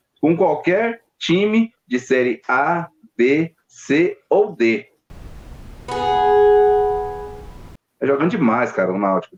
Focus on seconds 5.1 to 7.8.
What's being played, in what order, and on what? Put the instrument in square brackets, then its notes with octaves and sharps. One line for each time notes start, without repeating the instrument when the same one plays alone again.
[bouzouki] B3 G#4